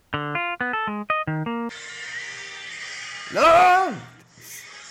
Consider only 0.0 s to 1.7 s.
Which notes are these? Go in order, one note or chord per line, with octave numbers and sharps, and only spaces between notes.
D3
F4
B3
A4
G#3
D#5
D#3
A#3